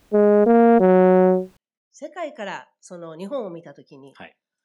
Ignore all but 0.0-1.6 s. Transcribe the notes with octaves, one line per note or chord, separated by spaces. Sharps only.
G#3
A#3
F#3